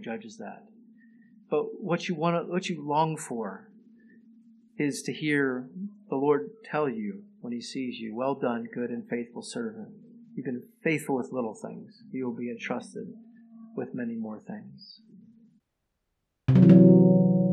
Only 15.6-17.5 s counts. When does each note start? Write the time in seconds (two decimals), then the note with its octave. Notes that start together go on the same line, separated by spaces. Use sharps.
16.48 C3
16.55 F#3
16.62 E3
16.69 F#3